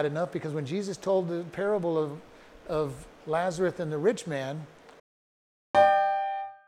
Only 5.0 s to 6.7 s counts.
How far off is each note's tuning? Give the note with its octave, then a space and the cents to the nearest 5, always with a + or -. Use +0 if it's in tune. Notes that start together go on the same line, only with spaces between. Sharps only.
D5 +40 G5 +0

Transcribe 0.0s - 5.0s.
enough because when Jesus told the parable of, of Lazarus and the rich man,